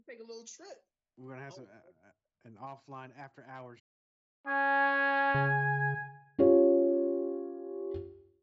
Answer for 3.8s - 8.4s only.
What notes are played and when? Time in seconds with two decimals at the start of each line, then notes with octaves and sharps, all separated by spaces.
4.47 C#4 G#5
5.34 C#3
6.39 C#4 F4 G4 C#5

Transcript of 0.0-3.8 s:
take a little trip. We're gonna have some, Oh. uh, uh, an offline after hours